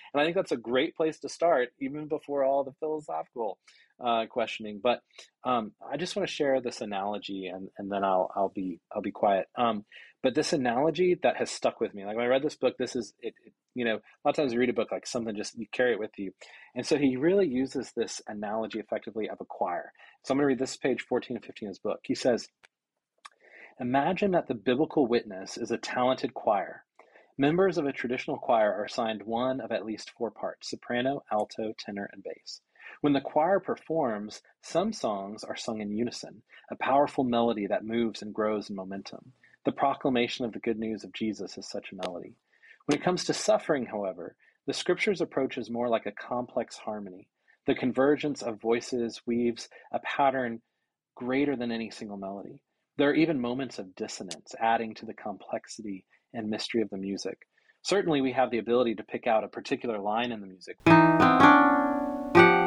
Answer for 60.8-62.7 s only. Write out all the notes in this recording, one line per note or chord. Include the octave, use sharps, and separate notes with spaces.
E3 D#4
B3 C4
C#4 D4
F3 G4 F#5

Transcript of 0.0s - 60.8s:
And i think that's a great place to start even before all the philosophical uh, questioning. But um, i just want to share this analogy and, and then I'll, I'll be i'll be quiet. Um, but this analogy that has stuck with me like when i read this book this is it, it, you know a lot of times you read a book like something just you carry it with you. And so he really uses this analogy effectively of a choir. So i'm going to read this page 14 and 15 of his book. He says Imagine that the biblical witness is a talented choir. Members of a traditional choir are assigned one of at least four parts soprano, alto, tenor, and bass. When the choir performs, some songs are sung in unison, a powerful melody that moves and grows in momentum. The proclamation of the good news of Jesus is such a melody. When it comes to suffering, however, the scriptures approach is more like a complex harmony. The convergence of voices weaves a pattern greater than any single melody. There are even moments of dissonance, adding to the complexity and mystery of the music. Certainly, we have the ability to pick out a particular line in the music.